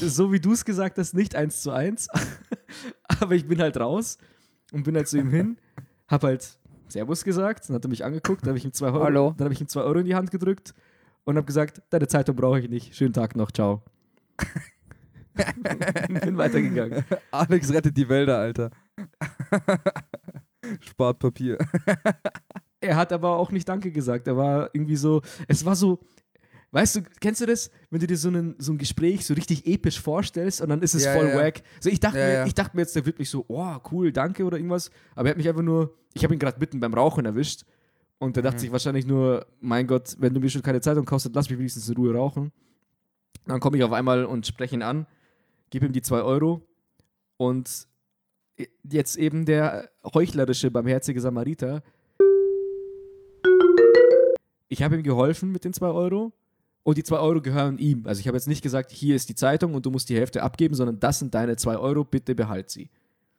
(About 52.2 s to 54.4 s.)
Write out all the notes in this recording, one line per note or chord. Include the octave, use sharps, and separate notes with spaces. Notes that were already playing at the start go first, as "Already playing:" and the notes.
Already playing: G4
F#4
F4
A#4
B4
C5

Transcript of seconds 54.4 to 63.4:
Ich habe ihm geholfen mit den zwei Euro und die zwei Euro gehören ihm. Also ich habe jetzt nicht gesagt, hier ist die Zeitung und du musst die Hälfte abgeben, sondern das sind deine zwei Euro, bitte behalt sie.